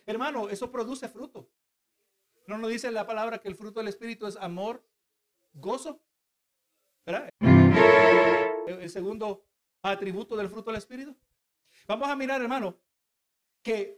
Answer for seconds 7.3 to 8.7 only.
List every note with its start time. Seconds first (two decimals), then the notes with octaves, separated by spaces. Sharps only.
7.43 G2 C3 E3 F4
7.74 E4 F4 A4 A#4 C#5 E5